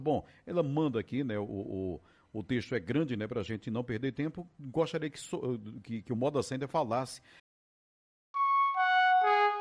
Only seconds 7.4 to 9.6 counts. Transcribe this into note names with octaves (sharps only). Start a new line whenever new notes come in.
C#6
F#5
G#4